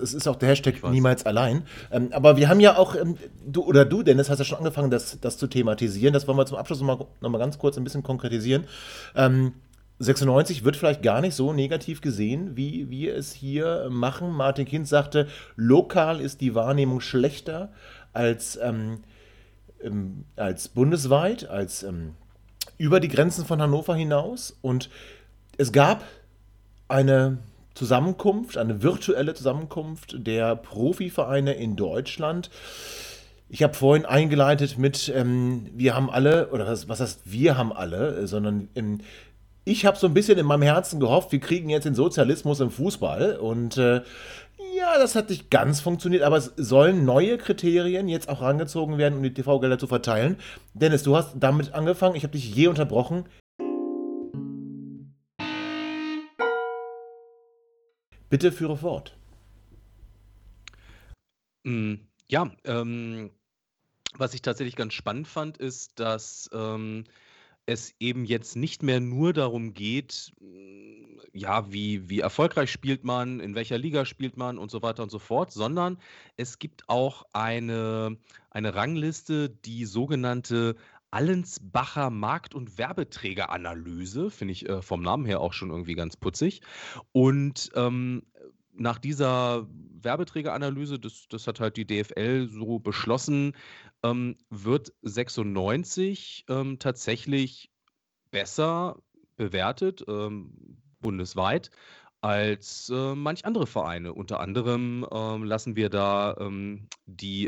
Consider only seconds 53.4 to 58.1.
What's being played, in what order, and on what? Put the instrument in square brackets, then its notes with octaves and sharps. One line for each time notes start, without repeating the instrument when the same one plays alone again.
[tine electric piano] C4 D4 F4 G4 G#4
C#3 A3
[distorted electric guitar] D#4 A5
[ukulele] A#4 F#5 B5